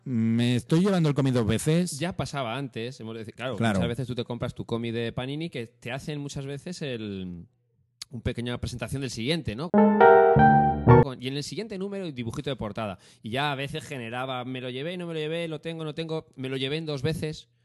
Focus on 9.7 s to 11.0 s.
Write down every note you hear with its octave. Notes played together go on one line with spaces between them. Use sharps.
G#3 A4
G4 A#4 E5 F#5 G5
D2 G5
D#2 B2 A#4 A5 C#6